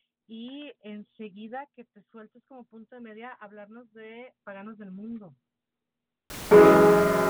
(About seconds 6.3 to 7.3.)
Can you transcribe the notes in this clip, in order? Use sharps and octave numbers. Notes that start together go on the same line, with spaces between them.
F#2 E3 G#3 G#4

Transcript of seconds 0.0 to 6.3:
y enseguida que te sueltes como punto de media hablarnos de paganos del mundo.